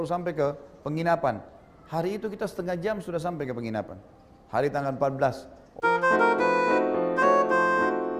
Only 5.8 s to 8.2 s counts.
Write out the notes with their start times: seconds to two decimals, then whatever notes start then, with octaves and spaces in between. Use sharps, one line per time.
5.83 F3 A#4
6.02 C5
6.10 A3 C4 D#4 F#4
6.20 A#4
6.39 F3 B4
6.66 A3 C4 D#4 F#4
6.94 F3
7.17 C5
7.22 A3 C4 D#4 F#4 C#5
7.50 F3 C5
7.77 A3 C4 D#4 F#4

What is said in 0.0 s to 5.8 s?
sampai ke penginapan. Hari itu kita setengah jam sudah sampai ke penginapan. Hari tanggal 14,